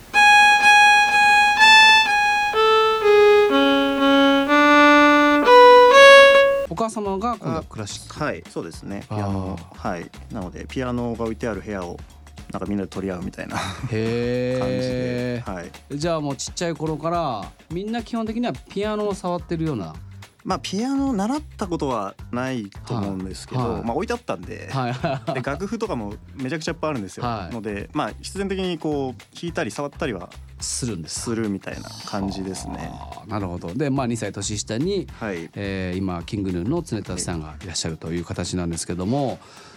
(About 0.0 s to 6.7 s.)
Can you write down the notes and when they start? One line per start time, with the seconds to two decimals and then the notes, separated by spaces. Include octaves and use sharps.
0.14 G#5
0.62 G#5
1.11 G#5
1.59 A5
2.08 G#5
2.55 A4
3.03 G#4
3.51 C#4
3.99 C#4
4.48 D4
5.44 B4
5.93 C#5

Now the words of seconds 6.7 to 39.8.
お母様が今度？はクラシック。はいそうですね。ピアノ。はい。なのでピアノが置いてある部屋をなんかみんなで取り合うみたいな感じ。で。はい。じゃあもうちっちゃい頃からみんな基本的にはピアノを触ってるような。まあピアノ習ったことはないと思うんですけど、はいはいまあ置いてあったんで、はいはいで楽譜とかもめちゃくちゃいっぱいあるんですよ、はいのでまあ必然的にこう弾いたり触ったりはするんです。するみたいな感じですねなるほど。でまあ2歳年下に、はいえー今キングヌーの常田さんがいらっしゃるという形なんですけども、